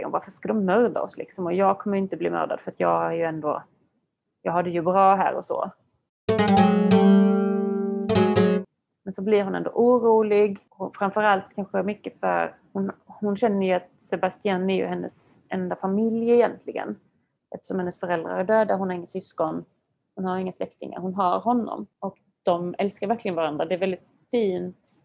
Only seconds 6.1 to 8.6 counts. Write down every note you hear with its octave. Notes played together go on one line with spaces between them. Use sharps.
A3
G#3
G3
F#3 G#3
G3 A3
A3
F#3 G#3
F#3 G#3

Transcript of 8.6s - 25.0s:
Men så blir hon ändå orolig. Och framförallt kanske mycket för, hon, hon känner ju att Sebastian är ju hennes enda familj egentligen. Eftersom hennes föräldrar är döda, hon har inga syskon, hon har inga släktingar, hon har honom. Och de älskar verkligen varandra. Det är väldigt fint